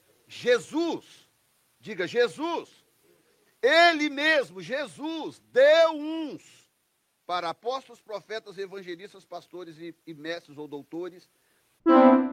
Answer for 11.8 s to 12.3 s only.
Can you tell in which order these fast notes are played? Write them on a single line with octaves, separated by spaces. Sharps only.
E4 C4 B3 D4